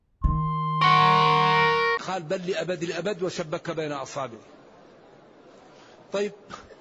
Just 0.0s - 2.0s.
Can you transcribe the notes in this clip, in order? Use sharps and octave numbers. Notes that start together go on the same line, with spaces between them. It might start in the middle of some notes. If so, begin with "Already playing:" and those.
D#3 C6
A#4 F#5 C#6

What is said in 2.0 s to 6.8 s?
قال بل لأبد الأبد وشبك بين أصابعه. طيب